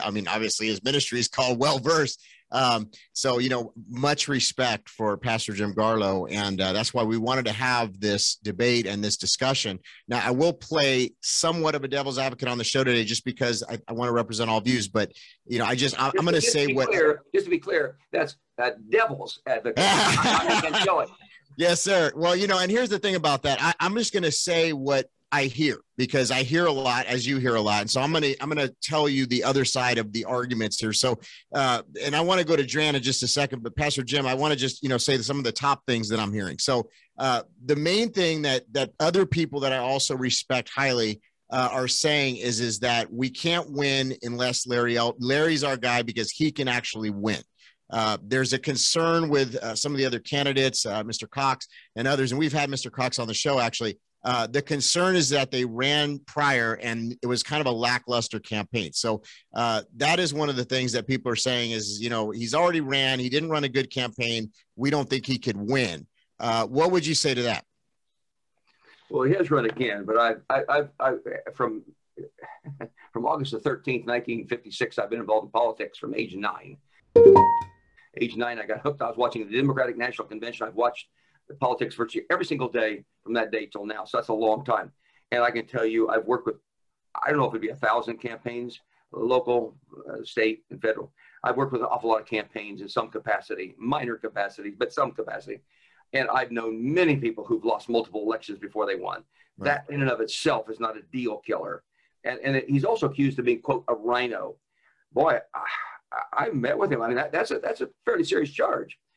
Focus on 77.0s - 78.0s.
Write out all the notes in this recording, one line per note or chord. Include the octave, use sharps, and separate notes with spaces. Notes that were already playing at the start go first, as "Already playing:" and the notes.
A#4
G4
A#5